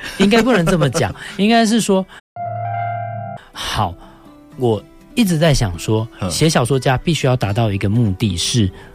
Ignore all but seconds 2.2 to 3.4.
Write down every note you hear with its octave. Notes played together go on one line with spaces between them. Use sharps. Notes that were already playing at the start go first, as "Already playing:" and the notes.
A2 G3 F5
E5
F5
G5
F5
C#3 G3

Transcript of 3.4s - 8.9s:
好，我一直在想说，写小说家必须要达到一个目的是，